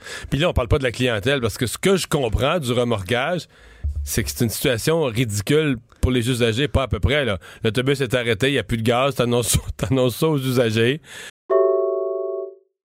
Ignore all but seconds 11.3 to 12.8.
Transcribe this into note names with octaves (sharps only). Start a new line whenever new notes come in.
F#4 G4 A4 C#5 E5 C#6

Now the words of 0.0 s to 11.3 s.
Puis là, on parle pas de la clientèle, parce que ce que je comprends du remorquage, c'est que c'est une situation ridicule pour les usagers, pas à peu près. là. L'autobus est arrêté, il n'y a plus de gaz, t'annonces t'annonces ça aux usagers.